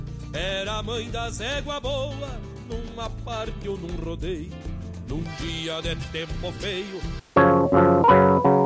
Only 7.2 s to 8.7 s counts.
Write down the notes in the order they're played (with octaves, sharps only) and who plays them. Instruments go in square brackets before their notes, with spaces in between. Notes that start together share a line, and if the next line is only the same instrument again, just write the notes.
[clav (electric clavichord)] F#2 C#3 F3 C#5
F#2 C#3 F3
A#4
F#2 C#3 F#3 B4
C#3 F#3